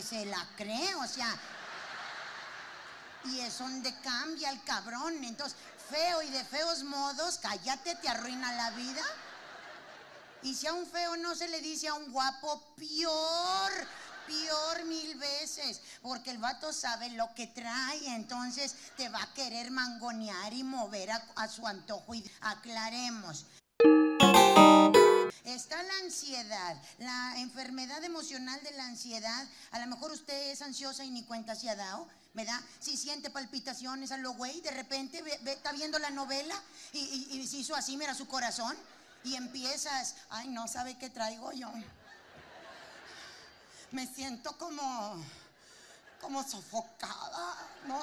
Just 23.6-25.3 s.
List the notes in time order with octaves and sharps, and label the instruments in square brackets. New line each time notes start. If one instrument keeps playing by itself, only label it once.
[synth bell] D#4 A#4
[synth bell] G3 E7 [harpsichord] C#4
[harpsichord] G4 C5 [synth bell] G#5 A5
[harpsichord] G3 D#4
[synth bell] F#4 G#4 A#4 [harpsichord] B4